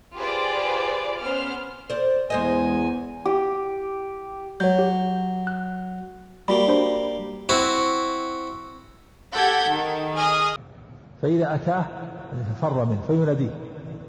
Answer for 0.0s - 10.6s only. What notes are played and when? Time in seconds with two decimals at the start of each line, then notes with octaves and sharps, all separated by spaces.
0.15 F4 G4 G#4 B4 C5 D5
1.20 B3 C#4 C5 F6
1.90 C5 D5
2.30 E2 G#3 C5 D#5 G#5
3.25 G4
4.60 F#3 C#5 G6
4.79 G4
5.47 F#6
6.48 G3 A#3 F#4 G4 B5
6.68 D4 C5 B5
7.49 C4 E4 F#4
9.34 G4 A4 F#5 G6 G#6 B6
9.67 D#3
10.16 G#4 D#5 G#5 D#6 F6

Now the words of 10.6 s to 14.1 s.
فإذا أتاه فر منه فيناديه.